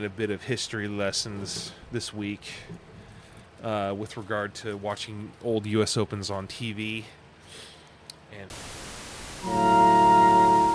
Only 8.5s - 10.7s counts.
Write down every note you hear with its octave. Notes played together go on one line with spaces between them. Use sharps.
G1 A2 F#3 F5 A#5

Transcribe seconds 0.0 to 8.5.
a bit of history lessons this week uh, with regard to watching old U.S. Opens on TV. And